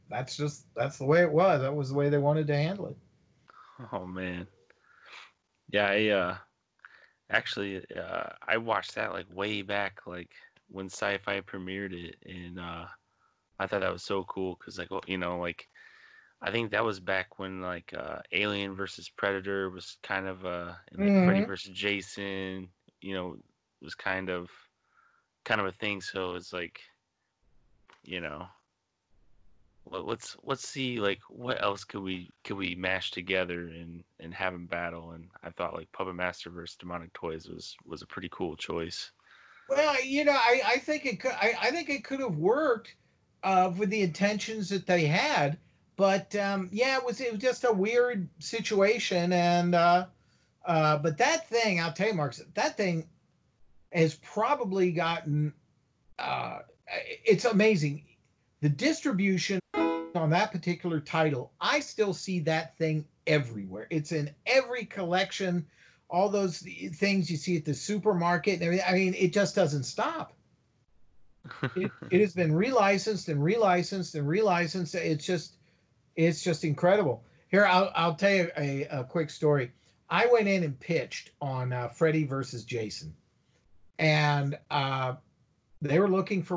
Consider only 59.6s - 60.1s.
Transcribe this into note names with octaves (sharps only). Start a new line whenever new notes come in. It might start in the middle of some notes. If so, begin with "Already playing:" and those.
E4 G#4 B4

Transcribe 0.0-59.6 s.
that's just that's the way it was. That was the way they wanted to handle it. Oh man, yeah, I uh, actually uh, I watched that like way back, like when Sci-Fi premiered it, and uh, I thought that was so cool because like you know like I think that was back when like uh, Alien versus Predator was kind of uh, and like Mhm. Freddy versus Jason, you know, was kind of kind of a thing. So it's like, you know, let- let's let's see like what else could we could we mash together and and have them battle. And I thought like Puppet Master versus Demonic Toys was was a pretty cool choice. Well, you know, I, I think it could. I, I think it could have worked uh, with the intentions that they had, but um, yeah, it was it was just a weird situation, and uh, uh, but that thing, I'll tell you, Mark, that thing has probably gotten. Uh, it's amazing the distribution